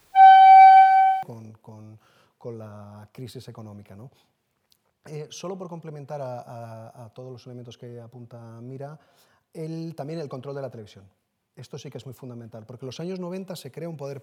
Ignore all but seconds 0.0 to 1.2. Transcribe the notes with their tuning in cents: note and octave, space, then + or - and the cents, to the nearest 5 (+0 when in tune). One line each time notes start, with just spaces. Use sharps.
G5 -40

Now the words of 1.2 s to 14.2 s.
con, con, con, la crisis económica. ¿no? Eh, solo por complementar a, todos los elementos que apunta Mira, también el control de la televisión. Esto sí que es muy fundamental, porque en los años 90 se crea un poder